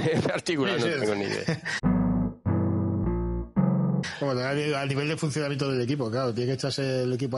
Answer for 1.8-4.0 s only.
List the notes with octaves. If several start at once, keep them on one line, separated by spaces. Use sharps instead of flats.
G#1 E3 F#3 B3
G2 B2 D#3 E3
A#1 F3
C#3 E3 F#3 G#3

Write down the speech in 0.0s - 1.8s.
particular Sí, no tengo ni idea.